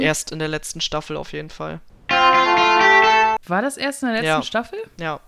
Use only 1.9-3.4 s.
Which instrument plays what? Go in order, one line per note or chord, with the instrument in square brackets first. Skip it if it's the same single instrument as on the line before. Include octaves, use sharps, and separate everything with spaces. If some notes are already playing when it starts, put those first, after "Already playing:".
[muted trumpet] C4 [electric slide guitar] F4
[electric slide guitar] F4
[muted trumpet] A3
[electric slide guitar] F4
G4
A4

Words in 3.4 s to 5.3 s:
War das erst in der letzten ja. Staffel? Ja.